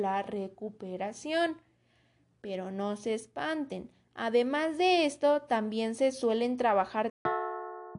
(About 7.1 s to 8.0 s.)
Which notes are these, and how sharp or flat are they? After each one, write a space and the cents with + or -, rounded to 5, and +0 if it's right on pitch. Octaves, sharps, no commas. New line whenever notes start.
F#4 -40 A4 -15 E5 +0